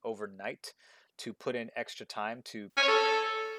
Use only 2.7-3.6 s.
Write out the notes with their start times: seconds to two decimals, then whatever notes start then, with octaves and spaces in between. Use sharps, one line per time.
2.77 C#4
2.82 C#5
2.88 A4